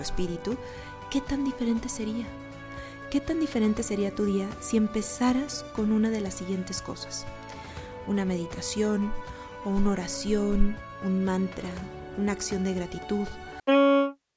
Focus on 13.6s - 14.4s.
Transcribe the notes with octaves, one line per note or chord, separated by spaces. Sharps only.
C#4